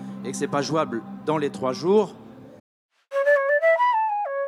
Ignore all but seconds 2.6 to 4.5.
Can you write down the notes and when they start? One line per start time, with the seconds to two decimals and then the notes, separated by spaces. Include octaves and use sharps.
3.12 C#5
3.24 D5
3.36 C#5
3.48 D5
3.60 E5
3.77 B5
3.93 A5
4.09 G#5
4.25 C#5